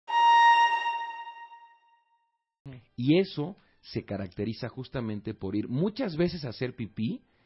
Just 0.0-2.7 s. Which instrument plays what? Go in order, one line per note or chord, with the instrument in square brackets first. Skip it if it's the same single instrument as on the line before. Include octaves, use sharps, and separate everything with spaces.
[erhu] A#5